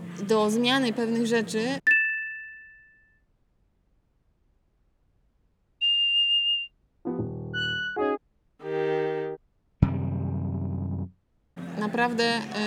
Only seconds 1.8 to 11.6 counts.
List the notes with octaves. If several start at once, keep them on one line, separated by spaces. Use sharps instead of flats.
A6 E7
F7
F3 B3 G4
D#1
F#6
C#4 D#4 F#4 G#4
D#3 G4
F#2 C3 D#3 G3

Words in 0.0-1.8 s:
do zmiany pewnych rzeczy